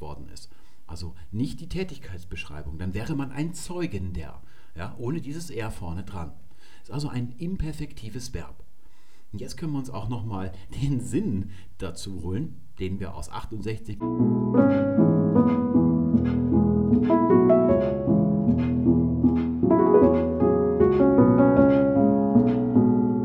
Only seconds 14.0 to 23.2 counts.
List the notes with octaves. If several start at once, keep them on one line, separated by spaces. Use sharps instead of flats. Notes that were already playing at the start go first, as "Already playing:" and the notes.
Already playing: B1 E4
B2 G#3
B3
G#1 C#4
G#2 E3 G#3
F#1 B3
E2 E3
E1
E2 E3 G#3
B1
E4
B2 F#3 F#4
E5
C#2 C#5
C#3 E3 G#3
E1
E2 E3
E2
C#3 F#3
E4
F#4
G#4
B4
E2 C#5
C#3 F#3 G#4
C#2 F#4
C#4
B2 F#3 B3
C#4
C#2 C#4
C#3 G#3
B1
B2 G#3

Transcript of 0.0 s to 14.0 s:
worden ist. Also nicht die Tätigkeitsbeschreibung, dann wäre man ein Zeugender, ja, ohne dieses R vorne dran. Ist also ein imperfektives Verb. Und jetzt können wir uns auch nochmal den Sinn dazu holen, den wir aus 68